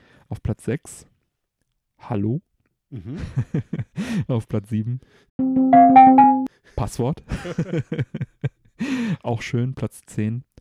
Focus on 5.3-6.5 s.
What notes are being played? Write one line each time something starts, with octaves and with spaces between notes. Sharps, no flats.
C4
C4
C4 F5
C4
G5
C4
G#5
C4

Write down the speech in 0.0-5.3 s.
Auf Platz 6 Hallo. Mhm. Auf Platz 7